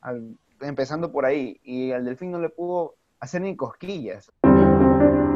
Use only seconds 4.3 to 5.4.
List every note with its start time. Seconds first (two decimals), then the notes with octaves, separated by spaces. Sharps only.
4.44 E2 D3 G3 C4
4.62 C4
4.80 C4
5.00 D4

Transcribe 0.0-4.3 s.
empezando por ahí, y al Delfín no le pudo hacer ni cosquillas.